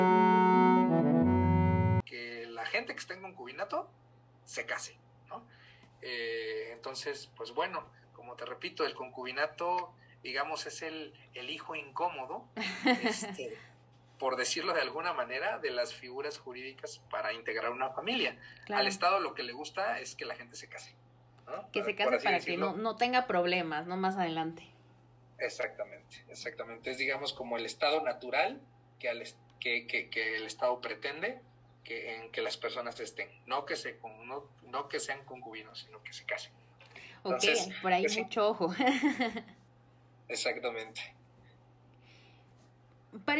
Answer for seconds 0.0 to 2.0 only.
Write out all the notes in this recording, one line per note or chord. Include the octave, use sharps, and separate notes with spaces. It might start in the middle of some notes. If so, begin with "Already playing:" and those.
Already playing: F#3 G#4
A3
A4
B3
C#5
E3
D3 B3
E3
F#2 F#3
E3
A2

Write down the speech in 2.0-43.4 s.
que la gente que está en concubinato se case. ¿no? Eh, entonces, pues bueno, como te repito, el concubinato, digamos, es el, el hijo incómodo. este, por decirlo de alguna manera, de las figuras jurídicas para integrar una familia. Al Estado lo que le gusta es que la gente se case. Que se case para que no, no tenga problemas, no más adelante. Exactamente, exactamente. Es digamos como el estado natural que, al, que, que, el Estado pretende que, en que las personas estén. No que, se, no, no que sean concubinos, sino que se casen. ok, por ahí pues mucho ojo. exactamente para